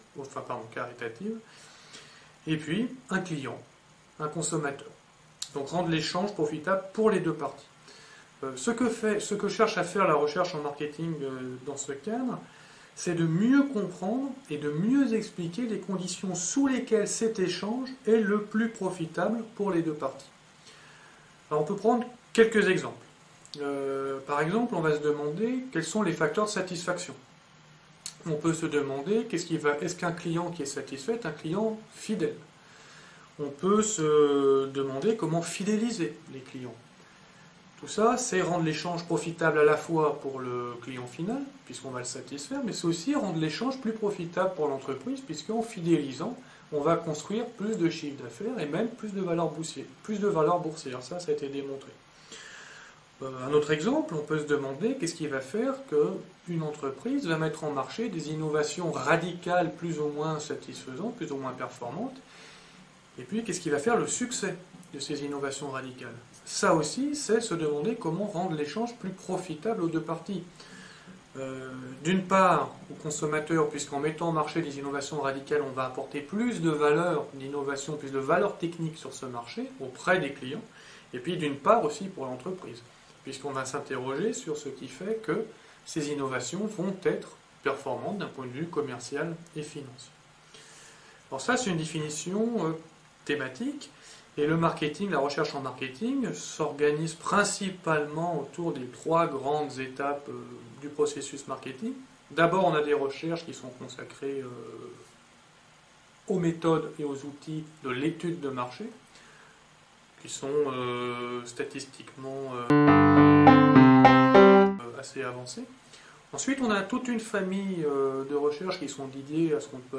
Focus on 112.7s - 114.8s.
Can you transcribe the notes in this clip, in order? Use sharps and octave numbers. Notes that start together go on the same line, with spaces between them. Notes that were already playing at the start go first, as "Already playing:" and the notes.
Already playing: D3
G2
D3
C4
C3
C4
G3